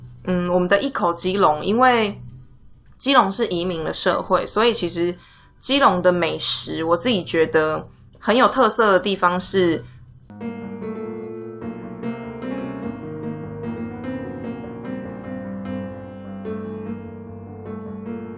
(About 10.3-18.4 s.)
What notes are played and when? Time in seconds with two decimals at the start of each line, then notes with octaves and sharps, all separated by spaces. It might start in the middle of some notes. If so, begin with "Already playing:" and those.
Already playing: G#2
10.41 C2 A#3
10.61 C2
10.81 C2 A3
10.96 A3
11.02 A#2
11.22 A#2
11.42 A#2
11.61 B1 A#3
11.83 B1
12.03 C3 A#3
12.23 D2
12.42 G3 C4
12.51 C#4
12.58 C3 C4
12.82 G#1 A#3
13.03 D#3
13.23 D#3 A#3
13.44 G#1
13.63 F2 A#3
13.76 A#3
13.84 F2
13.90 B3
14.03 C#3 C4
14.24 F#3
14.44 A#1 A#3
14.64 A#1
14.84 G3 C4
15.05 A#1
15.24 G2 C4
15.44 G3
15.65 G1 C4
15.85 G1
16.05 G2
16.25 G2
16.45 G2 A3
16.65 E3
16.85 G1 A#3
17.05 G1
17.26 G1
17.46 D3
17.65 C2 A3
17.86 C2
18.06 A#2 A#3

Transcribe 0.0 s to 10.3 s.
嗯，我们的一口基隆，因为基隆是移民的社会，所以其实基隆的美食，我自己觉得很有特色的地方是，